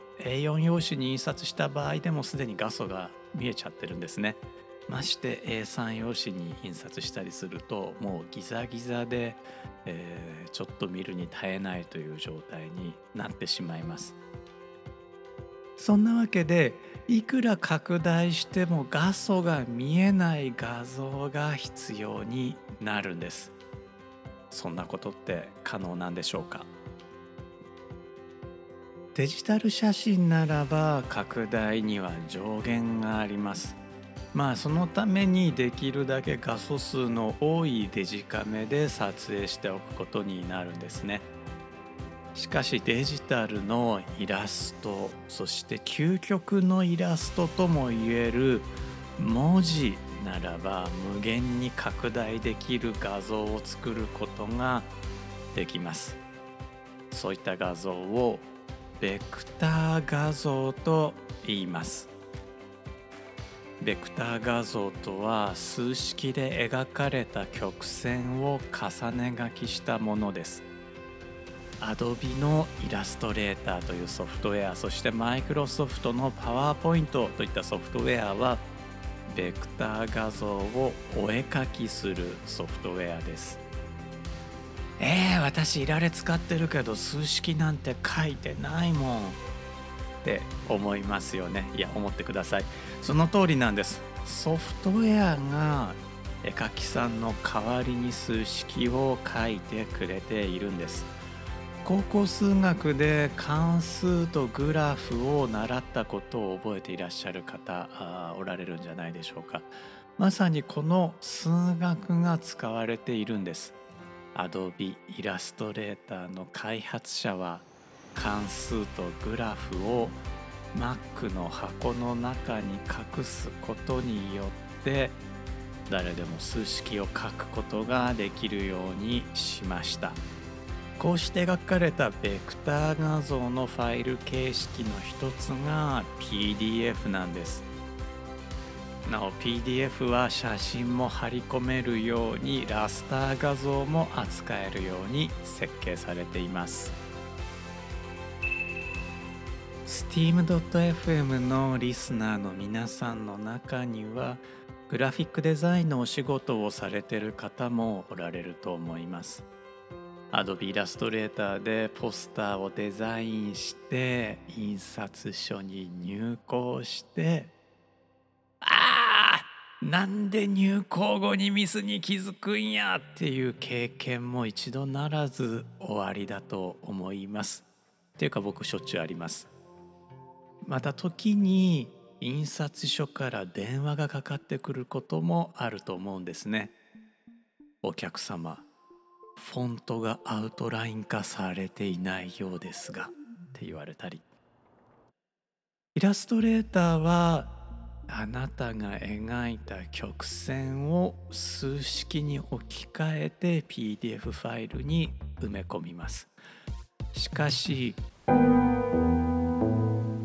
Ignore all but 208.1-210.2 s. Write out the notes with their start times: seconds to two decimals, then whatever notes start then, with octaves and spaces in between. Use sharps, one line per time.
208.28 G#1 A#3 B3 G5
208.93 E2
209.61 A2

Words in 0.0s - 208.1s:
A4 用紙に印刷した場合でもすでに画素が見えちゃってるんですね。まして A3 用紙に印刷したりするともうギザギザで、えー、ちょっと見るに耐えないという状態になってしまいますそんなわけでいくら拡大しても画素が見えない画像が必要になるんです。そんなことって可能なんでしょうか？デジタル写真ならば拡大には上限があります。まあそのためにできるだけ画素数の多いデジカメで撮影しておくことになるんですね。しかしデジタルのイラストそして究極のイラストともいえる文字ならば無限に拡大できる画像を作ることができます。そういった画像をベクター画像と言います。ベクター画像とは数式で描かれた曲線を重ね書きしたものです。Adobe のイラストレーターというソフトウェアそしてマイクロソフトのパワーポイントといったソフトウェアは ベクター画像をお絵描きするソフトウェアです。えー、私いられ使ってるけど数式なんて書いてないもん。って思いますよね。いや思ってください。その通りなんです。ソフトウェアが絵描きさんの代わりに数式を書いてくれているんです。高校数学で関数とグラフを習ったことを覚えていらっしゃる方おられるんじゃないでしょうか。まさにこの数学が使われているんです。Adobe イラストレーターの開発者は 関数とグラフを Mac の箱の中に 隠すことによって誰でも数式を書くことができるようにしました。こうして描かれたベクター画像のファイル形式の一つが PDF なんです。なお PDF は写真も貼り込めるようにラスター画像も扱えるように設計されています。Steam.fm のリスナーの皆さんの中には グラフィックデザインのお仕事をされてる方もおられると思います。Adobe イラストレーターでポスターをデザインして印刷書に入稿して あーなんで入稿後にミスに気づくんやっていう経験も一度ならず終わりだと思います。っていうか僕しょっちゅうあります。また時に印刷所から電話がかかってくることもあると思うんですね。お客様。フォントがアウトライン化されていないようですがって言われたりイラストレーターは あなたが描いた曲線を数式に置き換えて PDF ファイルに埋め込みます しかし